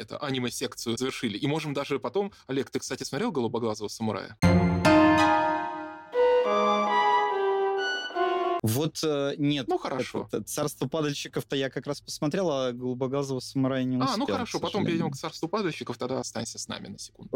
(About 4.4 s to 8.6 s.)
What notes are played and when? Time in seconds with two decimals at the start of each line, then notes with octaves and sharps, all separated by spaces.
4.42 F#2 F3 C7
4.85 D#4 F4 A5
5.18 G#5 B5 D#6
6.14 B4 A#5
6.47 G#3 D6
6.90 G#4 B5
7.30 G4
7.79 F#6
8.13 F4 F#4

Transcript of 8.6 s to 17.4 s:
Вот э, нет. Ну, хорошо. Это, это, «Царство падальщиков»-то я как раз посмотрел, а «Голубоглазого самурая» не успел. А, ну хорошо, потом перейдем к «Царству падальщиков», тогда останься с нами на секунду.